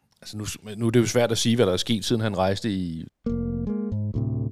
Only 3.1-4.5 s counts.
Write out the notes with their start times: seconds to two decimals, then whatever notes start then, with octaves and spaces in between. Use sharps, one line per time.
3.26 F1 A#3
3.67 G#3 A#3
3.92 G#2
4.14 D2 A2 C3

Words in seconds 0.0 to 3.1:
Altså nu, nu er det jo svært at sige, hvad der er sket, siden han rejste i,